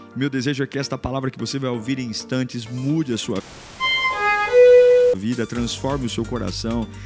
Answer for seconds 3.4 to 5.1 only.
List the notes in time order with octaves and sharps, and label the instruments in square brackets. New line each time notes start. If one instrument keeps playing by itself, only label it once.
[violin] C6
G#4
B4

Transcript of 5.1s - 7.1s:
vida, transforme o seu coração